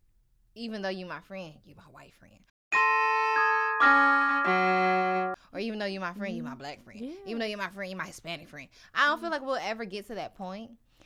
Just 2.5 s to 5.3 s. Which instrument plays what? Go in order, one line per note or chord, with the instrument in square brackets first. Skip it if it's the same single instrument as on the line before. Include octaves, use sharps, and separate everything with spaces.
[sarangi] A4 [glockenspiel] C6 A#6 D#7
[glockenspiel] D#6 G#6
[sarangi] C#4 [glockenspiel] D6 F6 A#6
[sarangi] F#3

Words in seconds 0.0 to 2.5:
even though you my friend, you my white friend,